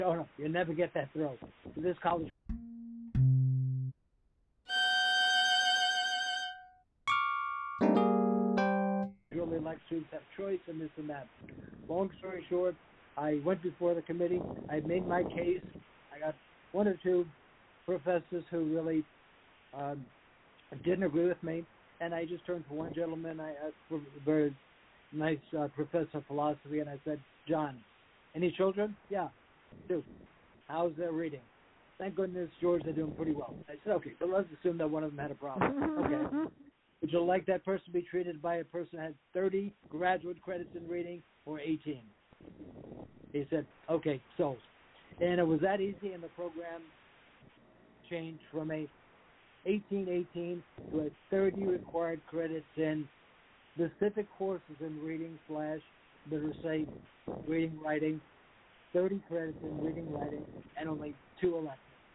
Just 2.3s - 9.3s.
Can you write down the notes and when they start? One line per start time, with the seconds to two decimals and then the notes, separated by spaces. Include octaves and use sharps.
2.49 A#3
3.15 C3
4.71 F#5 G6
7.08 C#6 D6 F6
7.81 G3 A3 A#3 C4 D4 D#4
7.95 G3 A#3 G#4
8.57 G3 G4 C5 G5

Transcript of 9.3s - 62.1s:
really likes students have choice and this and that. Long story short, I went before the committee. I made my case. I got one or two professors who really um, didn't agree with me, and I just turned to one gentleman, I asked for a very nice uh, professor of philosophy, and I said, John, any children? Yeah, two. How's their reading? Thank goodness, George, they're doing pretty well. I said, okay, but let's assume that one of them had a problem. Okay. Would you like that person to be treated by a person who had 30 graduate credits in reading or 18? He said, okay, sold. And it was that easy, and the program changed from a 1818 to a 30 required credits in specific courses in reading slash literacy, reading, writing, 30 credits in reading, writing, and only two electives.